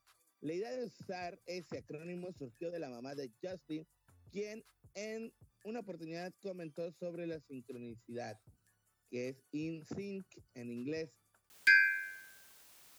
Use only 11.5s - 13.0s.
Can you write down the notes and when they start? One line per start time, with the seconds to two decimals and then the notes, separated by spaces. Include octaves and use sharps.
11.67 G6 G#6 C7 D7 D#7